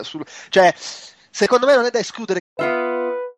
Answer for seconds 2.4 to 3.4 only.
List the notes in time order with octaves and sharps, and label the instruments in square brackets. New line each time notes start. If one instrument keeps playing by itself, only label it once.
[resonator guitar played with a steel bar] B3 F4 E5 [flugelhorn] B4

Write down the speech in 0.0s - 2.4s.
sul cioè secondo me non è da escludere